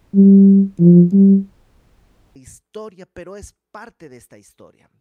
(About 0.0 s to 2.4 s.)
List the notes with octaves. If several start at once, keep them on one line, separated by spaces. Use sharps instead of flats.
G3
F3
G3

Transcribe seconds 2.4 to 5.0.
historia, pero es parte de esta historia.